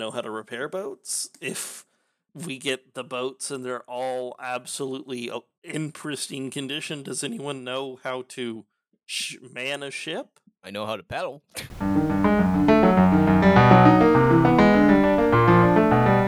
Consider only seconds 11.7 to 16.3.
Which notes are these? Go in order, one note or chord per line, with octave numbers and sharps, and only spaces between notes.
G2
D#3
G2
G#3
F#2
D3
A3
F#3
F#2
D#3
F#2
G3
B2
F#3
D#4
A#3
C3
E3
B3
G#3
D3
G3
D4
A#3
A#2
F3
D4
A3
B2
G3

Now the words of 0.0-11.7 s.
know how to repair boats? If we get the boats and they're all absolutely uh, in pristine condition. Does anyone know how to sh- man a ship? I know how to paddle.